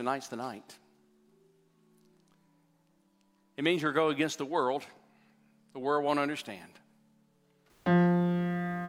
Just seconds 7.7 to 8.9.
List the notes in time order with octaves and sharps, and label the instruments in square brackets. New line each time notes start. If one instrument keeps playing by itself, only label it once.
[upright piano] F3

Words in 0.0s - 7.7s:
tonight's the night. It means you're going against the world. The world won't understand.